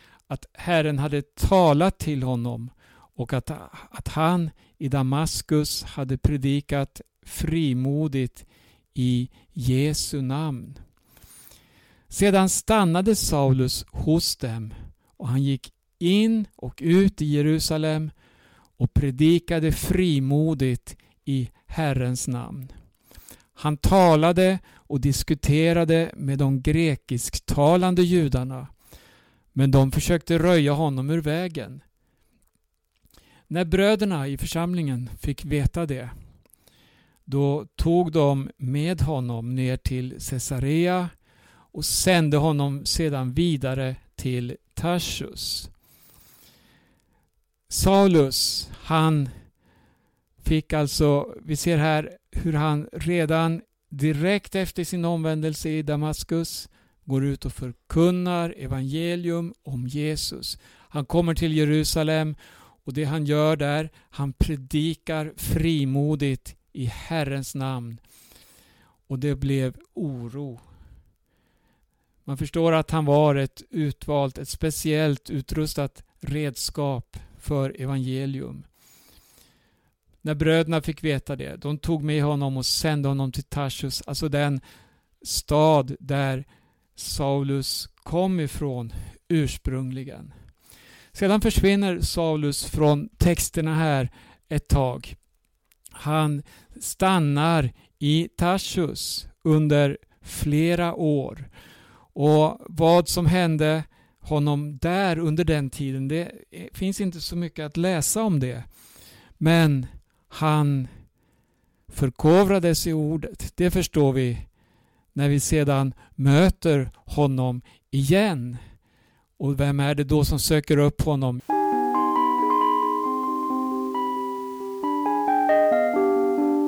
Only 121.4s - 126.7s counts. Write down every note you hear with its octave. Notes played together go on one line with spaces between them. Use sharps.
D#4 G4 G#5
B3 G#5
D#4 G4 C6
B3 B5
D#4 G#4 B5
C6
B3 B5
D#4 G#4 C6
C4 C6
D#4 G4 C6
C6
C4
D#4 G4
C4 B5
G4
C4
G4
D4 B5
G#4 G#5
D4 G5
G#4 D#5
B3 F5
D4 G4
B3
D4 G4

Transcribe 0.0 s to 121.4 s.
att Herren hade talat till honom och att, att han i Damaskus hade predikat frimodigt i Jesu namn. Sedan stannade Saulus hos dem och han gick in och ut i Jerusalem och predikade frimodigt i Herrens namn. Han talade och diskuterade med de grekisktalande judarna men de försökte röja honom ur vägen. När bröderna i församlingen fick veta det då tog de med honom ner till Caesarea och sände honom sedan vidare till Tarsus. Saulus, han fick alltså, vi ser här hur han redan direkt efter sin omvändelse i Damaskus går ut och förkunnar evangelium om Jesus. Han kommer till Jerusalem och det han gör där, han predikar frimodigt i Herrens namn. Och det blev oro. Man förstår att han var ett utvalt, ett speciellt utrustat redskap för evangelium. När bröderna fick veta det, de tog med honom och sände honom till Tarsus, alltså den stad där Saulus kom ifrån ursprungligen. Sedan försvinner Saulus från texterna här ett tag. Han stannar i Tarsus under flera år. Och vad som hände honom där under den tiden, det finns inte så mycket att läsa om det. Men han förkovrades i ordet. Det förstår vi när vi sedan möter honom igen. Och vem är det då som söker upp honom?